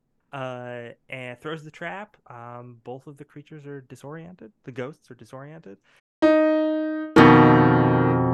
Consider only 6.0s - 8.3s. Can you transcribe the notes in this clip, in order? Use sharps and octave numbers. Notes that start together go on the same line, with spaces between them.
D#4
F2 B2 D#3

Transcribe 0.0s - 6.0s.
Uh, and throws the trap. Um, both of the creatures are disoriented. The ghosts are disoriented,